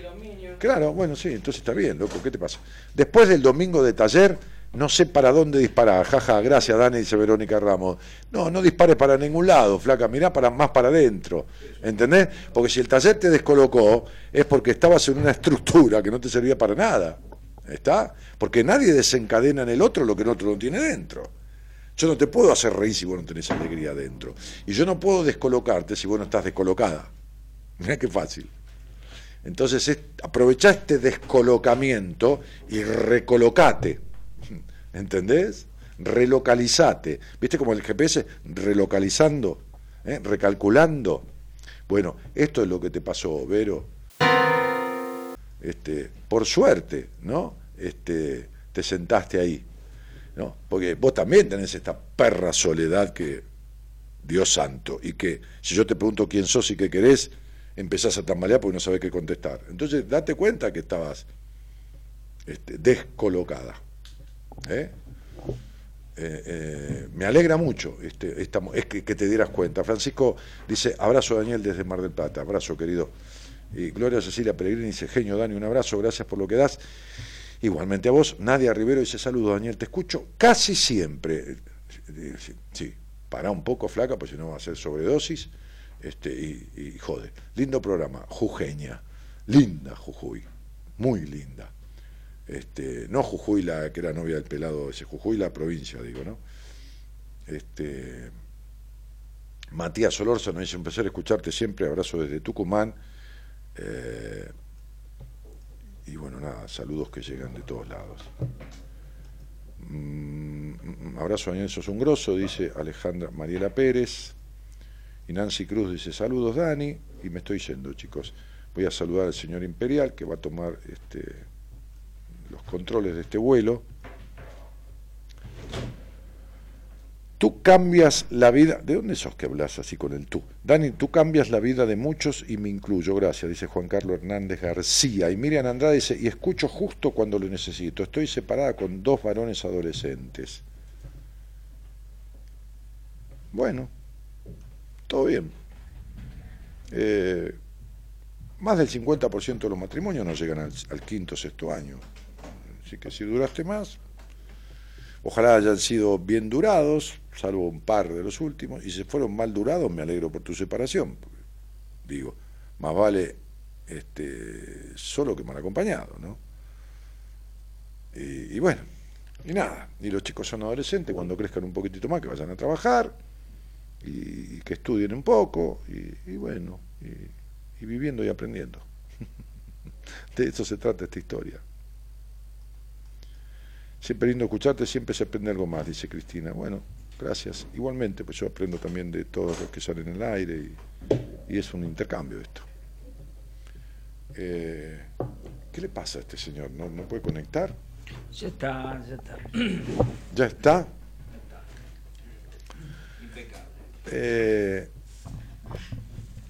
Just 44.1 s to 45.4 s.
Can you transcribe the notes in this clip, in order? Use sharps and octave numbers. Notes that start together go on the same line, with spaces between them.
B3 C4 F4 A#4